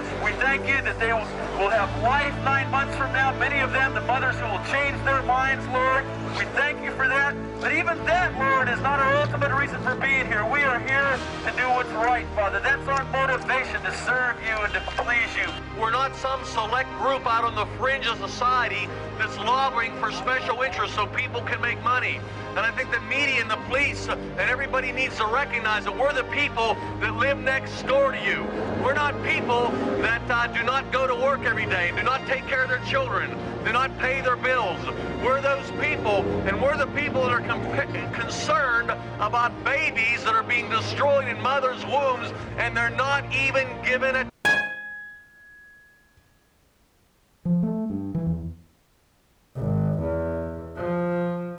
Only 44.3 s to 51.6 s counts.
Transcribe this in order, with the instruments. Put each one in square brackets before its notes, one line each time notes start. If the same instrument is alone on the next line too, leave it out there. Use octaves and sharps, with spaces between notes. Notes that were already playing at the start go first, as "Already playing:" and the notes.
[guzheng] G#5 [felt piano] G#6
[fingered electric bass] F3
A3
G2
E3
E2
[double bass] G#1
E2
F3